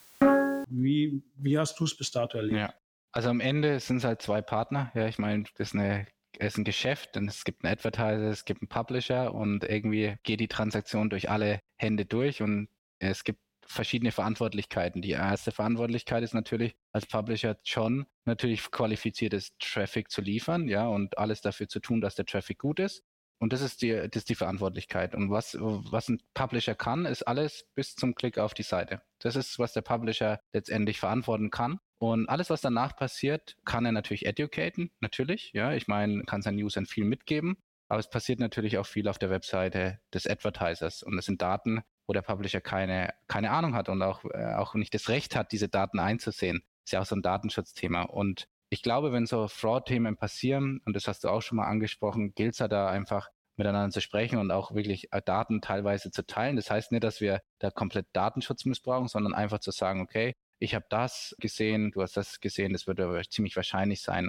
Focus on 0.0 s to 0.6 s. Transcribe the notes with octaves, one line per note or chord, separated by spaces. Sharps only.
C#4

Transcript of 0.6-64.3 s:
Wie, wie hast du es bis dato erlebt? Ja. Also am Ende sind es halt zwei Partner. Ja, ich meine, das ist eine es ist ein Geschäft und es gibt einen Advertiser, es gibt einen Publisher und irgendwie geht die Transaktion durch alle Hände durch und es gibt verschiedene Verantwortlichkeiten. Die erste Verantwortlichkeit ist natürlich als Publisher schon natürlich qualifiziertes Traffic zu liefern, ja, und alles dafür zu tun, dass der Traffic gut ist. Und das ist die, das ist die Verantwortlichkeit. Und was, was ein Publisher kann, ist alles bis zum Klick auf die Seite. Das ist, was der Publisher letztendlich verantworten kann. Und alles, was danach passiert, kann er natürlich educaten, natürlich. Ja, ich meine, kann seinen Usern viel mitgeben. Aber es passiert natürlich auch viel auf der Webseite des Advertisers. Und es sind Daten, der Publisher keine, keine Ahnung hat und auch, äh, auch nicht das Recht hat, diese Daten einzusehen. Ist ja auch so ein Datenschutzthema. Und ich glaube, wenn so Fraud-Themen passieren, und das hast du auch schon mal angesprochen, gilt es ja da einfach miteinander zu sprechen und auch wirklich äh, Daten teilweise zu teilen. Das heißt nicht, dass wir da komplett Datenschutz missbrauchen, sondern einfach zu sagen, okay, ich habe das gesehen, du hast das gesehen, das wird aber ziemlich wahrscheinlich sein.